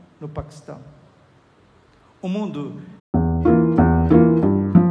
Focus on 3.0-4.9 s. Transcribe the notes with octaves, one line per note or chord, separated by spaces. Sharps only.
E2
E3 A#3 F4
E2
E3 A#3 F4
G2
F3